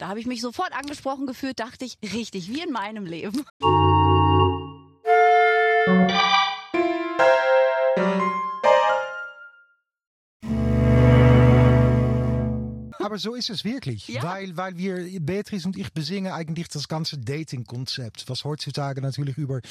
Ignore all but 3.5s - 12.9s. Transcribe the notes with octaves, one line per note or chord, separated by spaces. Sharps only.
F#2 D3 C#4 D#4 F#4 A#5
A4 F5
F#3
G5 B5 D6
E4 F4 D7
C5 E5 G5 A#5 F6 G#6
F#3 G3
C6
C5 D5 D#5 G#5 A#5 C6
F6
D2 B2